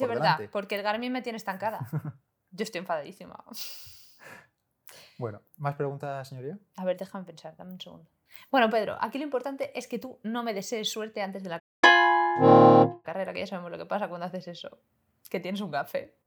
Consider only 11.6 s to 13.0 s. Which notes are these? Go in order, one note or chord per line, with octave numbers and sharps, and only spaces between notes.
F4 G#5 B5
A#2 D#3 C4